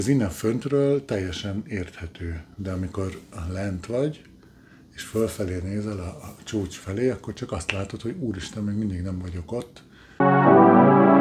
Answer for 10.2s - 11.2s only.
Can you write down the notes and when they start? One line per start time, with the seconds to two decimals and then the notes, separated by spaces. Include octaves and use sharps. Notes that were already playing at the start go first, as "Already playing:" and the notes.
Already playing: C#3 F#3 C#4 F#4
10.44 A2 G3 B3 E4 G4
10.78 C#3 G3 C#4 E4